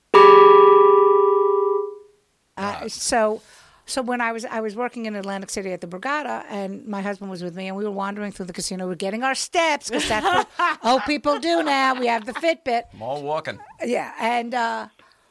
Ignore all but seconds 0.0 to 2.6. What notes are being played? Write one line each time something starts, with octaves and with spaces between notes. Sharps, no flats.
G4 G#4 B5 D6